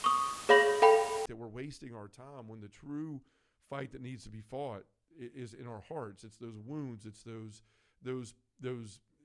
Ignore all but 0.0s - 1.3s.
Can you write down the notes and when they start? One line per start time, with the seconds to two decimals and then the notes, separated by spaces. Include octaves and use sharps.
0.04 C#6 D#6
0.49 G#4 C#5 F5 B5 A#6 F#7
0.82 A4 F5 G5 B5